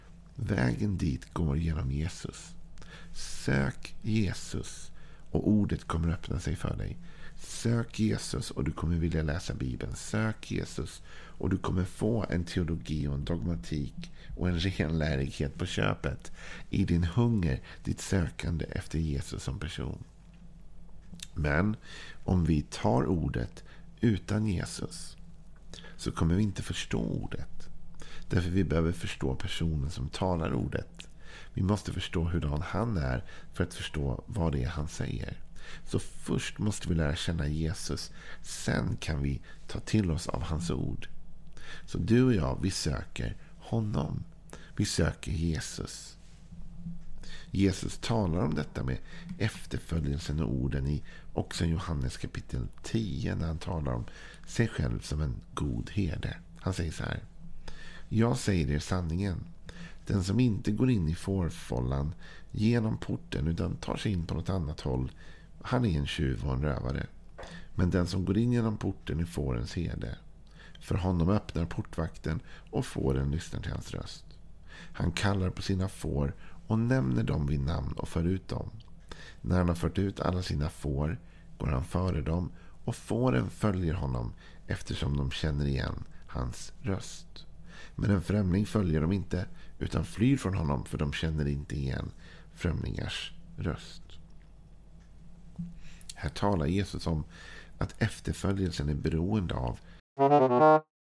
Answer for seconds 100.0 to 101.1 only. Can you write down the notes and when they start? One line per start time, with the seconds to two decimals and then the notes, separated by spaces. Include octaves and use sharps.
100.19 C#3
100.29 D3
100.39 C3
100.49 B2
100.59 D#3